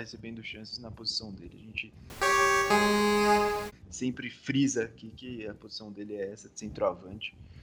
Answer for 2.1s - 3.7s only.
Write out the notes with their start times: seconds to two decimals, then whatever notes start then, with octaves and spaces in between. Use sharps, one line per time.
2.22 G4 C#5
2.70 G#3 G#4